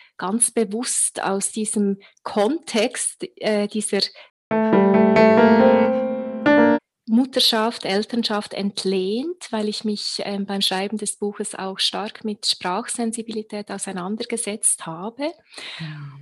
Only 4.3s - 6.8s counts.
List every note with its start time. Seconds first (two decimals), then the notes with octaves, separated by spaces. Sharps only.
4.51 A3
4.73 G3
4.94 A3
5.16 A3
5.37 A#3
5.59 C4
6.46 D4
6.58 A#3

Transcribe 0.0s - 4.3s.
ganz bewusst aus diesem Kontext äh, dieser